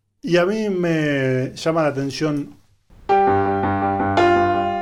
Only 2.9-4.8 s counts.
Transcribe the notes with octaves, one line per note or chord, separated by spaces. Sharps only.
G3 G4
G2
G3
G2
G3
G2
G3 F4
G2
G3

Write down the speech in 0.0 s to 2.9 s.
Y a mí me llama la atención